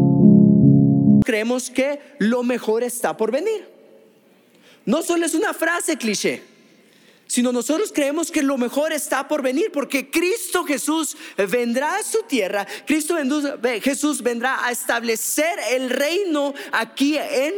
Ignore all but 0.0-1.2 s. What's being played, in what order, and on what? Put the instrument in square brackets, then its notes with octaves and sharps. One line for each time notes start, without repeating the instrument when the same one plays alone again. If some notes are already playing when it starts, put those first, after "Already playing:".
Already playing: [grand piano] C#3 F3 G#3
F3 G#3
C#3
G#3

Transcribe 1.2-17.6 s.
creemos que lo mejor está por venir. No solo es una frase cliché sino nosotros creemos que lo mejor está por venir, porque Cristo Jesús vendrá a su tierra, Cristo Jesús vendrá a establecer el reino aquí en